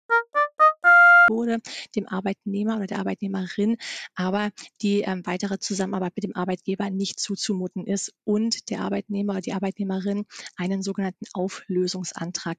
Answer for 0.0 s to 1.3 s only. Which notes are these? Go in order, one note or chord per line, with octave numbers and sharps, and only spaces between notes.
A#4
D5
D#5
F5